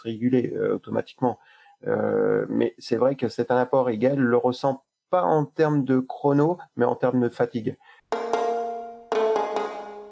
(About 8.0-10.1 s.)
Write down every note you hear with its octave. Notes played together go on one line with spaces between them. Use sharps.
A#3
A#3
A#3
A3
G#3
G#3